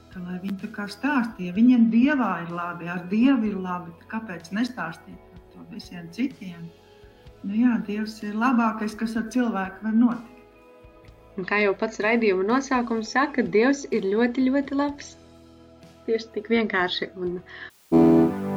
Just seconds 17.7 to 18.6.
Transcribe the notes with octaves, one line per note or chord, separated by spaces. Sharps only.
E2 G2 D3 G3 B3 D4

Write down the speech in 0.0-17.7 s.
ka lai viņi tā kā stāstīja, viņiem dievā ir labi, ar dievu ir labi, kāpēc nestāstīt par to visiem citiem? Nu jā, Dievs ir labākais, kas ar cilvēku var notikt. Un kā jau pats raidījuma nosaukums saka, Dievs ir ļoti, ļoti labs. Tieši tik vienkārši un,